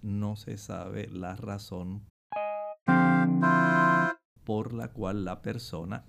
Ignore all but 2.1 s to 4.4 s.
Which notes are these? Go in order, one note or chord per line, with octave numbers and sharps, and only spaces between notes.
D#5 G#5
D3 F3 C4 G4 C5 F5
E4 F4 C5